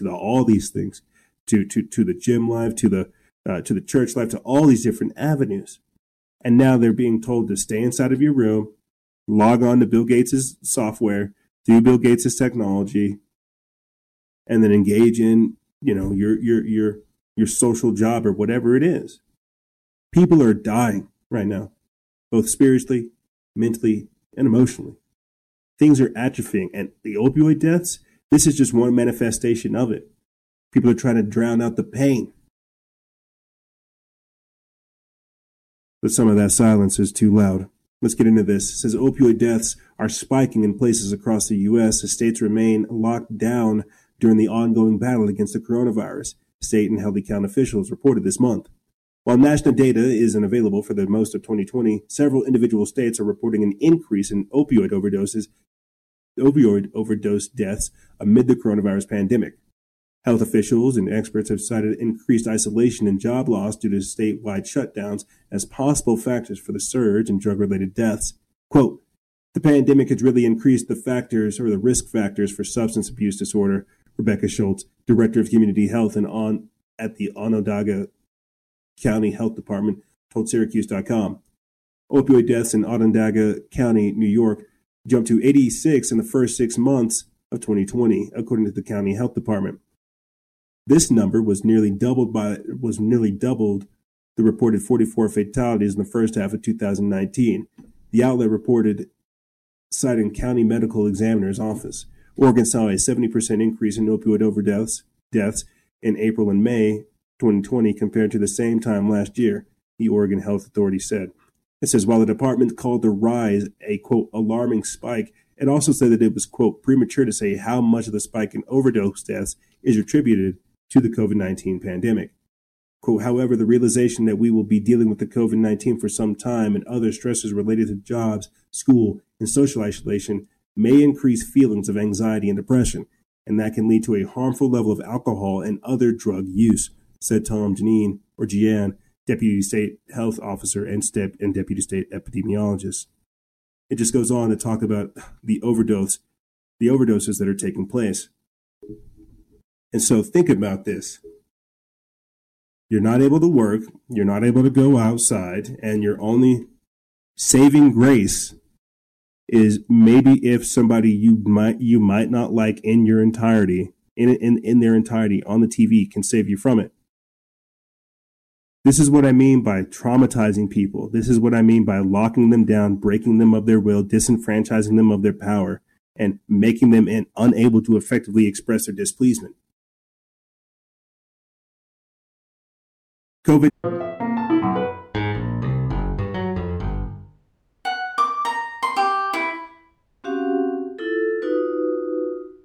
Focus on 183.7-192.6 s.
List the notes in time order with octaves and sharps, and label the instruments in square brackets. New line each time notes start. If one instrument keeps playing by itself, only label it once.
[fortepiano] F3
E5
A#3
A5
E4
F#2
B4
[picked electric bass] G#2
A#1
C2
F#1
G2
F#3
F2
G1
[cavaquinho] F#5
D6
A#5
C6
G4
E4
[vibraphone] C4 C#4 F#4 G4 F5 F#5
E4 F4 A4
D#4 F4 F#4 B4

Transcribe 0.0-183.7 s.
the all these things, to to to the gym life, to the uh, to the church life, to all these different avenues. And now they're being told to stay inside of your room, log on to Bill Gates' software, do Bill Gates' technology, and then engage in, you know, your your your your social job or whatever it is. People are dying right now, both spiritually, mentally, and emotionally things are atrophying. And the opioid deaths, this is just one manifestation of it. People are trying to drown out the pain. But some of that silence is too loud. Let's get into this. It says opioid deaths are spiking in places across the U.S. as states remain locked down during the ongoing battle against the coronavirus. State and Healthy County officials reported this month. While national data isn't available for the most of 2020, several individual states are reporting an increase in opioid overdoses opioid overdose deaths amid the coronavirus pandemic. Health officials and experts have cited increased isolation and job loss due to statewide shutdowns as possible factors for the surge in drug related deaths. Quote, the pandemic has really increased the factors or the risk factors for substance abuse disorder, Rebecca Schultz, Director of Community Health and on at the Onondaga County Health Department, told Syracuse.com. Opioid deaths in Onondaga County, New York, jumped to 86 in the first six months of 2020, according to the county health department. This number was nearly doubled by was nearly doubled the reported 44 fatalities in the first half of 2019. The outlet reported, citing county medical examiner's office, Oregon saw a 70% increase in opioid overdose deaths in April and May 2020 compared to the same time last year, the Oregon Health Authority said. It says while the department called the rise a quote alarming spike, it also said that it was quote premature to say how much of the spike in overdose deaths is attributed to the COVID 19 pandemic. Quote, however, the realization that we will be dealing with the COVID 19 for some time and other stresses related to jobs, school, and social isolation may increase feelings of anxiety and depression, and that can lead to a harmful level of alcohol and other drug use, said Tom Janine, or Gian, Deputy State Health Officer and, step, and Deputy State Epidemiologist. It just goes on to talk about the overdose, the overdoses that are taking place. And so think about this. You're not able to work, you're not able to go outside, and your only saving grace is maybe if somebody you might you might not like in your entirety, in in, in their entirety on the TV can save you from it. This is what I mean by traumatizing people. This is what I mean by locking them down, breaking them of their will, disenfranchising them of their power, and making them unable to effectively express their displeasement. COVID